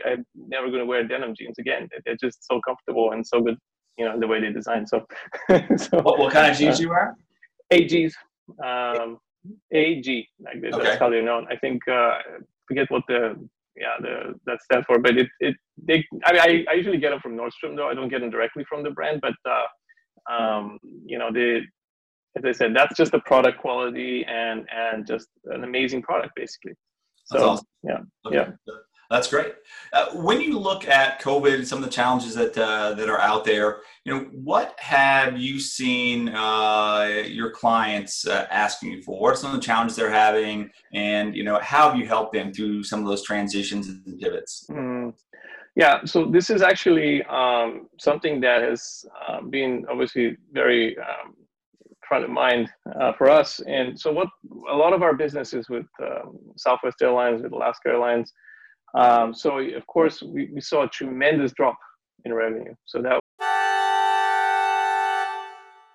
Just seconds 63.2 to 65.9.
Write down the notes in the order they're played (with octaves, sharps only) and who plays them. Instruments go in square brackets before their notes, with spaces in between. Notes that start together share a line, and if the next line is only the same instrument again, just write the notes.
[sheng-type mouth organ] G4 A4 F#5 A5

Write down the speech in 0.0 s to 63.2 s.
I'm never going to wear denim jeans again. They're just so comfortable and so good, you know, the way they design. So, so what, what, kind of jeans uh, you wear? AGs, um, AG, like that's okay. how they're known. I think uh, forget what the yeah, the, that stands for. But it, it they, I, mean, I, I usually get them from Nordstrom though. I don't get them directly from the brand, but uh, um, you know, the as I said, that's just the product quality and and just an amazing product basically. So awesome. yeah, okay. yeah. That's great. Uh, when you look at COVID and some of the challenges that uh, that are out there, you know, what have you seen uh, your clients uh, asking you for? What are some of the challenges they're having, and you know, how have you helped them through some of those transitions and pivots? Mm. Yeah, so this is actually um, something that has uh, been obviously very um, front of mind uh, for us. And so, what a lot of our businesses with um, Southwest Airlines, with Alaska Airlines um, so of course we, we saw a tremendous drop in revenue. So that